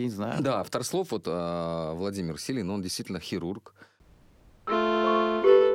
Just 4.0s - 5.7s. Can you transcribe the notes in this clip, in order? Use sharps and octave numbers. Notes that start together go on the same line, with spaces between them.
A3 F4 E6
C5 C#6
G4 A4 B4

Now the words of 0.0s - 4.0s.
день знаю. Да, автор слов, вот а, Владимир Силин, он действительно хирург,